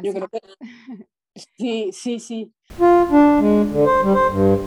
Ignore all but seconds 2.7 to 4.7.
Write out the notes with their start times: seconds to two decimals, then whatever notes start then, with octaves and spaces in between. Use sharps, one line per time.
2.81 F4
3.11 D4
3.39 G#3
3.72 D3
3.86 C5
4.02 G3
4.14 C5
4.30 G2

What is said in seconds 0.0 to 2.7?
Yo creo que, sí, sí, sí.